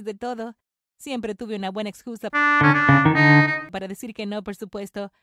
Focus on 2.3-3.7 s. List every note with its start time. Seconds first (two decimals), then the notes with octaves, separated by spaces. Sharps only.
2.34 D4
2.61 D3 C#4
2.74 D4
2.89 C#3
3.05 D#3
3.15 D3 D#4
3.47 D#4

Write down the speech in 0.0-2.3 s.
de todo. Siempre tuve una buena excusa